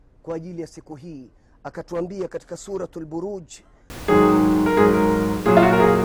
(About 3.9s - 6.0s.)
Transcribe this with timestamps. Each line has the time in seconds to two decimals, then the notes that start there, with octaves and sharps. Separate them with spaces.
4.08 G#2 D#3 F#3 G#4
4.66 A#4
4.77 G#2 G#4
4.80 F#3
4.94 A#4
5.46 A#2 F#3 G#4
5.57 F4
5.63 F#4
5.73 A#4
5.80 G#4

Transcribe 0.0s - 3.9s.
kwa ajili ya siku hii. Akatuambia katika suratu lburuj